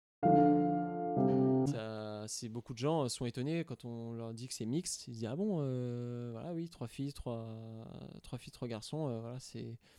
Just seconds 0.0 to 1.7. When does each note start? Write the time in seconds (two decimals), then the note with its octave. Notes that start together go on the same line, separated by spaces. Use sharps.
0.23 D3 F3 D4 F5
1.16 C3 G3 C4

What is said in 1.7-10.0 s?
Ça- c'est beaucoup de gens sont étonnés quand on leur dit que c'est mixte. Ils se disent ah bon, euh, voilà oui, trois filles, trois, trois filles, trois garçons. euh, voilà, c'est